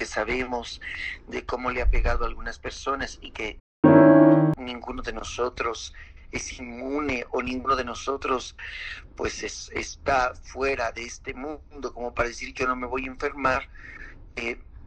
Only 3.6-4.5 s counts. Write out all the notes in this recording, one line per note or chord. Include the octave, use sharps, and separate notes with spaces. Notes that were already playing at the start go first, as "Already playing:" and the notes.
D#3 C#4 D4 E4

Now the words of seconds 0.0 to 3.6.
que sabemos de cómo le ha pegado a algunas personas y que